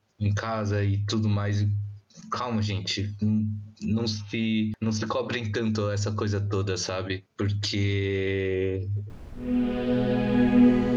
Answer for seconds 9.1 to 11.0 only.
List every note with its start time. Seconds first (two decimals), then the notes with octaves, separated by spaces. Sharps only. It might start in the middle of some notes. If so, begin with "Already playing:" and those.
9.32 B2 G#3 B3
9.94 G#5
10.55 B5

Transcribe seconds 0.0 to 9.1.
em casa e tudo mais. Calma, gente. Não se, não se cobrem tanto essa coisa toda, sabe? Porque